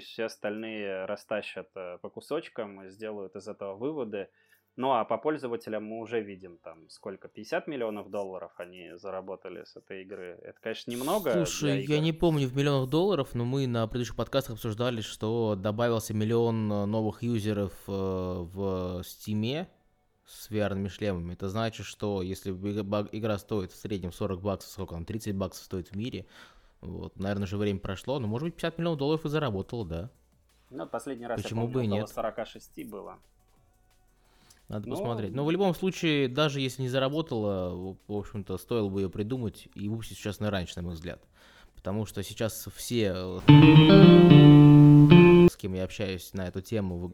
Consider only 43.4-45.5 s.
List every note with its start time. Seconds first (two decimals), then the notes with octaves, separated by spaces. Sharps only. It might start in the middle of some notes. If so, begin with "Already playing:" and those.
43.49 D3
43.62 D#3
43.76 D#3
43.89 G3
44.03 F3
44.30 D3
45.11 F3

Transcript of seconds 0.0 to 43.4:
все остальные растащат э, по кусочкам, сделают из этого выводы, ну а по пользователям мы уже видим там сколько, 50 миллионов долларов они заработали с этой игры. Это, конечно, немного. Слушай, я не помню в миллионах долларов, но мы на предыдущих подкастах обсуждали, что добавился миллион э, новых юзеров э, в Steam с VR шлемами. Это значит, что если игра стоит в среднем 40 баксов, сколько там, 30 баксов стоит в мире, вот, наверное, уже время прошло, но может быть 50 миллионов долларов и заработал, да. Ну, последний раз Почему я помню, бы около нет? 46 было. Надо Но... посмотреть. Но в любом случае, даже если не заработала, в общем-то, стоило бы ее придумать и выпустить сейчас на раньше, на мой взгляд. Потому что сейчас все,